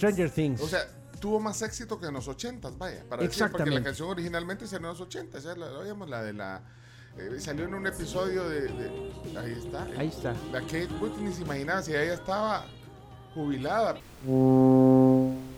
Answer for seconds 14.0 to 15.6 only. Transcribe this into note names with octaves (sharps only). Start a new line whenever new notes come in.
C3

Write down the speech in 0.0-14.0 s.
Stranger Things. o sea, tuvo más éxito que en los 80s, vaya. Para decir, porque Exactamente. la canción originalmente salió en los 80s. Ya la, la la de la. Eh, salió en un episodio de. de- ahí está. Ahí está. La Kate Bush ni se imaginaba si ella estaba jubilada.